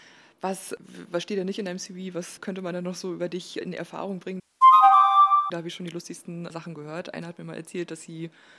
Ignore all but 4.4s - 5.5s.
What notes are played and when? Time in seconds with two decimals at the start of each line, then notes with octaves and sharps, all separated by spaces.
4.61 C6
4.72 D#6
4.82 G5
4.92 D6